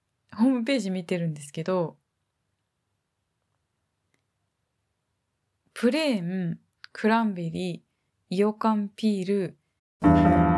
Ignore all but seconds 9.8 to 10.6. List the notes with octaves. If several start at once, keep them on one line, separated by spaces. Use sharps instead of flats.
E2 G2
F3